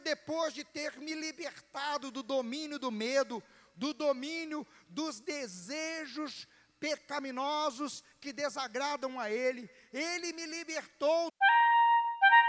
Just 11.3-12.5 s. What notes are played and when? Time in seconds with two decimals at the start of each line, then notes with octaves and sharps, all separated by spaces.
11.41 G5
11.49 A#5
12.22 G5
12.31 A#5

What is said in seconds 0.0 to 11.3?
depois de ter me libertado do domínio do medo, do domínio dos desejos pecaminosos que desagradam a Ele. Ele me libertou